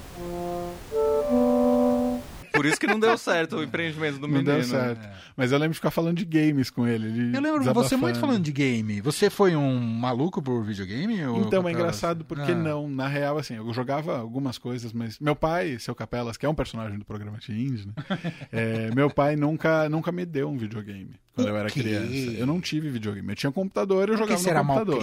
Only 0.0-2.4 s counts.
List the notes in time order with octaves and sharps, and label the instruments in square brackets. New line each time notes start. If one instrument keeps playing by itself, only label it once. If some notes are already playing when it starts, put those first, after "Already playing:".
[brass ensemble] F3
[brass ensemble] A#3 C4 D5 [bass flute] A4
[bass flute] B3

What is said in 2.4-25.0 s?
Por isso que não deu certo o empreendimento do Não menino. deu certo. Mas eu lembro de ficar falando de games com ele. ele Eu lembro, você muito falando de game. Você foi um maluco por videogame? ou- Então, é engraçado porque Ah. não. Na real, assim, eu jogava algumas coisas, mas meu pai, seu Capelas, que é um personagem do programa de indie, né? é, meu pai nunca, nunca me deu um videogame quando O eu era quê? criança. Eu não tive videogame. Eu tinha um computador, eu Porque jogava você no era mal computador.